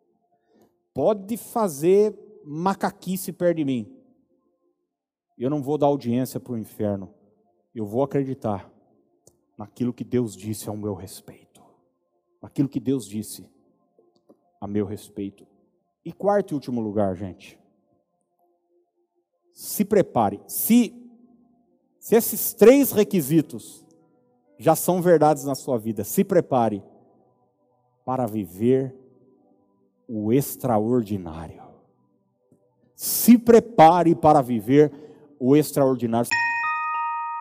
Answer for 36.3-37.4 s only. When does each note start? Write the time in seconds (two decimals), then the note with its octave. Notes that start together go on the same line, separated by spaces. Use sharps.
36.31 A#5 A#6 D#7
36.63 D#6
36.94 A#5